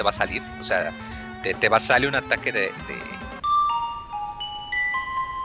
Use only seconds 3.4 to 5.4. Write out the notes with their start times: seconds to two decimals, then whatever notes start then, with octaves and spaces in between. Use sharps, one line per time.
3.44 D6
3.69 A#5
4.13 G#5
4.40 F#7
4.72 B6
4.94 C6
5.17 C6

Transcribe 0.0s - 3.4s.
te va a salir, o sea, te, te va a salir un ataque de, de-